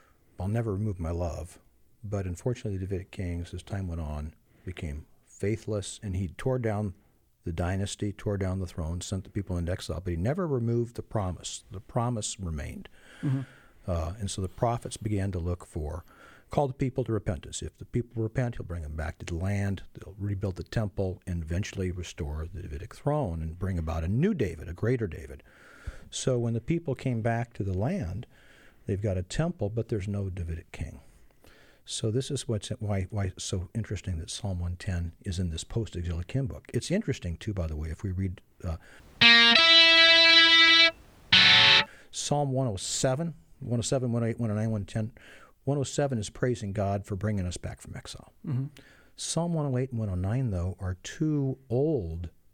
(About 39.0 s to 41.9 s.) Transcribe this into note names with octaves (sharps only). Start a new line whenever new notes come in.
A#3
E4 E5
F#3 A4